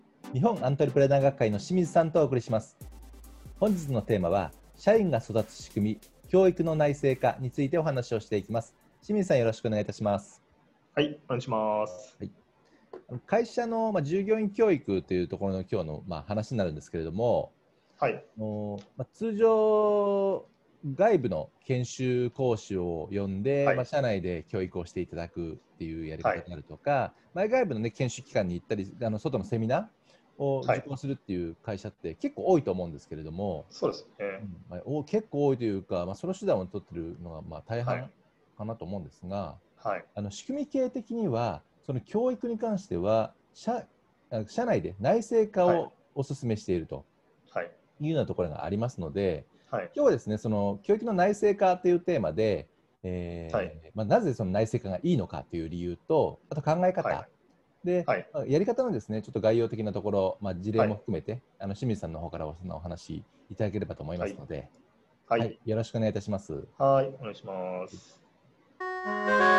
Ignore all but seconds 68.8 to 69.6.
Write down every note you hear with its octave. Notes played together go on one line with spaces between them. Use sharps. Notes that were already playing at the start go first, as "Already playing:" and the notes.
Already playing: F#4
G#3
C5
F#4 C#5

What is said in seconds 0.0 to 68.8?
日本アントレプレナー学会の清水さんとお送りします。本日のテーマは社員が育つ仕組み教育の内製化についてお話をしていきます。清水さんよろしくお願いいたします。はいお願いします、はい。会社の、まあ、従業員教育というところの今日の、まあ、話になるんですけれども、はい。のまあ、通常外部の研修講師を呼んで、はい。まあ、社内で教育をしていただくっていうやり方になるとか、前外部の、ね、研修機関に行ったりあの外のセミナーをはい受講するっていう会社って結構多いと思うんですけれども、そうですね。うんまあ、お結構多いというか、まあ、その手段を取ってるのがまあ大半はい。かなと思うんですが、はい。あの仕組み系的にはその教育に関しては社あ社内で内製化はい。をお勧めしているとはい。いうようなところがありますので、はい。今日はですねその教育の内製化というテーマで、えーはい。まあ、なぜその内製化がいいのかという理由とあと考え方、はいで、はい。まあやり方のですねちょっと概要的なところ、まあ、事例はい。も含めて、あの清水さんの方からおお話しいただければと思いますので、はい、はい。よろしくお願いいたします。はい、お願いします。